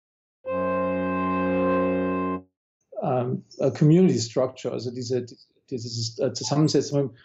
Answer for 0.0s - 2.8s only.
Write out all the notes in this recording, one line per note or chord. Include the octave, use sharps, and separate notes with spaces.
F#2 C5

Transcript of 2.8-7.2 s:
ähm, äh, Community Structure, also diese, dieses äh, Zusammensetzung.